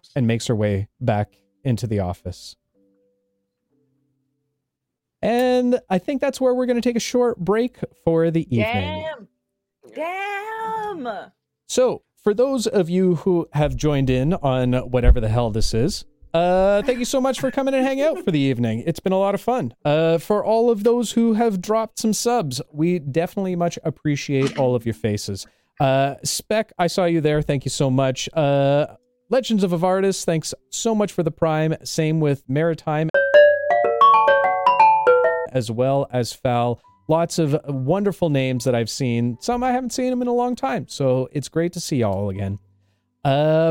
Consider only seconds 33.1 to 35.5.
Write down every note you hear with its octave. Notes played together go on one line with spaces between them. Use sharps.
C#5
D5
F5
A#4
C#6
A5
C#5
F#5
B5
A5
B4
E5